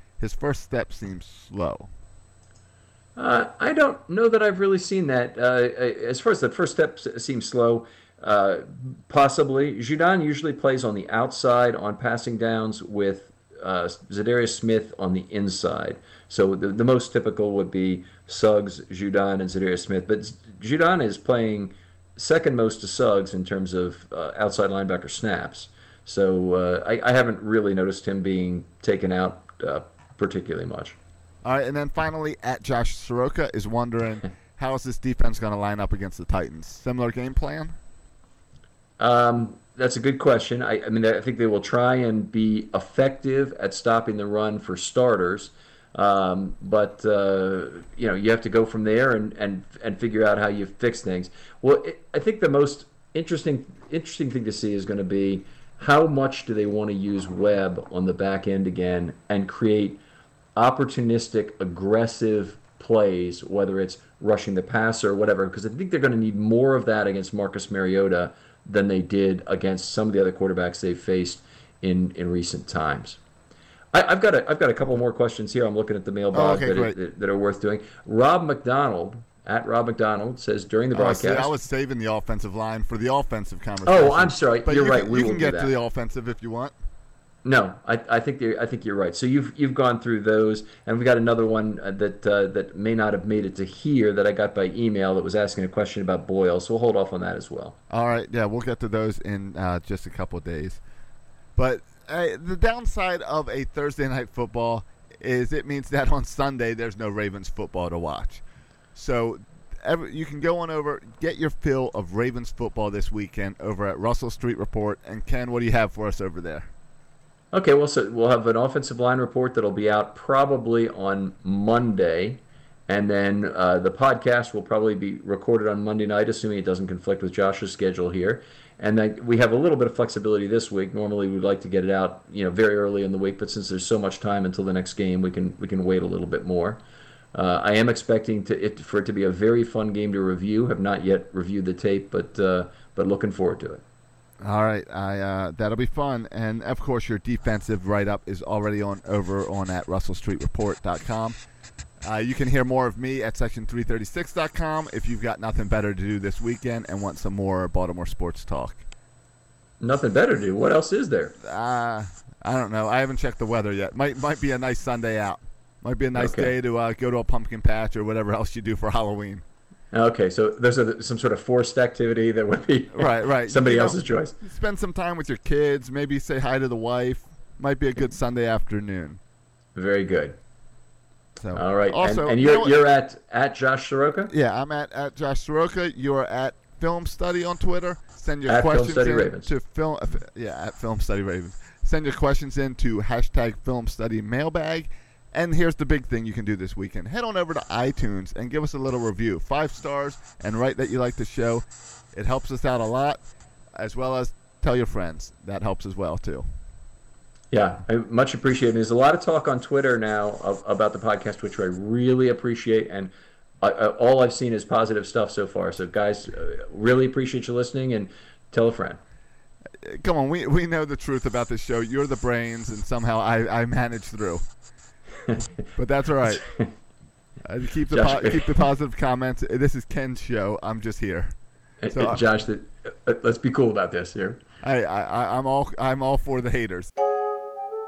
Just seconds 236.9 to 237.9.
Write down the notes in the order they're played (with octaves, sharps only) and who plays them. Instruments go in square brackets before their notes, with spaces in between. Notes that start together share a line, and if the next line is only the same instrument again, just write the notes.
[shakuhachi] G#4 [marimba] C#5 F#5 G#5
[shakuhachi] G5
A4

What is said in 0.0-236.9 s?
His first step seems slow. Uh, I don't know that I've really seen that. Uh, as far as the first step seems slow, uh, possibly. Judon usually plays on the outside on passing downs with uh, Za'Darius Smith on the inside. So the, the most typical would be Suggs, Judon, and Za'Darius Smith. But Judon is playing second most to Suggs in terms of uh, outside linebacker snaps. So uh, I, I, haven't really noticed him being taken out uh, particularly much. All right, and then finally, at Josh Soroka is wondering how is this defense going to line up against the Titans? Similar game plan? Um, that's a good question. I, I, mean, I think they will try and be effective at stopping the run for starters. Um, but uh, you know, you have to go from there and, and and figure out how you fix things. Well, it, I think the most interesting interesting thing to see is going to be how much do they want to use Webb on the back end again and create opportunistic, aggressive plays, whether it's rushing the passer or whatever, because I think they're going to need more of that against Marcus Mariota than they did against some of the other quarterbacks they've faced in, in recent times. I, have got a, I've got a couple more questions here. I'm looking at the mailbag oh, okay, that, that, are worth doing. Rob McDonald at Rob McDonald says during the oh, broadcast. Oh, see, I was saving the offensive line for the offensive conversation. Oh, I'm sorry. But you're you right. Can, we you can get to the offensive if you want. No, I, I think I think you're right. So you've you've gone through those, and we got another one uh, that uh, that may not have made it to here that I got by email that was asking a question about Boyle. So we'll hold off on that as well. All right, yeah, we'll get to those in uh, just a couple days. But uh, the downside of a Thursday night football is it means that on Sunday there's no Ravens football to watch. So every, you can go on over, get your fill of Ravens football this weekend over at Russell Street Report. And Ken, what do you have for us over there? Okay, well, so we'll have an offensive line report that'll be out probably on Monday, and then uh, the podcast will probably be recorded on Monday night, assuming it doesn't conflict with Josh's schedule here. And then we have a little bit of flexibility this week. Normally, we'd like to get it out, you know, very early in the week, but since there's so much time until the next game, we can we can wait a little bit more. Uh, I am expecting to it for it to be a very fun game to review. Have not yet reviewed the tape, but uh, but looking forward to it. All right, I uh, that'll be fun, and of course, your defensive write up is already on over on at RussellStreetReport.com. Uh, you can hear more of me at section336.com if you've got nothing better to do this weekend and want some more Baltimore sports talk. Nothing better to do. What else is there? Uh, I don't know. I haven't checked the weather yet. Might might be a nice Sunday out. Might be a nice okay. day to uh, go to a pumpkin patch or whatever else you do for Halloween. Okay, so there's a, some sort of forced activity that would be right, right. somebody you else's choice. Spend some time with your kids. Maybe say hi to the wife. Might be a good Sunday afternoon. Very good. So all right, also, and, and you're you know you're at at Josh Soroka. Yeah, I'm at at Josh Soroka. You're at Film Study on Twitter. Send your at questions in Ravens. to film. Yeah, at Film Study Ravens. Send your questions in to hashtag Film Study Mailbag. And here's the big thing you can do this weekend. Head on over to iTunes and give us a little review. Five stars and write that you like the show. It helps us out a lot, as well as tell your friends. That helps as well, too. Yeah, I much appreciated. There's a lot of talk on Twitter now of, about the podcast, which I really appreciate, and I, I, all I've seen is positive stuff so far. So, guys, uh, really appreciate you listening, and tell a friend. Come on, we we know the truth about this show. You're the brains, and somehow I I manage through. but that's all right. Uh, keep the Josh, po- keep the positive comments. This is Ken's show. I'm just here. So, Josh, uh, let's be cool about this here. I, I, I'm all I'm all for the haters.